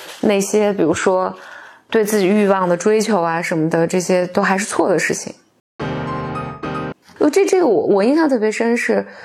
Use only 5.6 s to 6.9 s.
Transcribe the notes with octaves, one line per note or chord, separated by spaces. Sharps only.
F1 D#2 D#3 G3 C4
C6
D#6
F1 D#2 D#3 G3 C4 D#6
D#6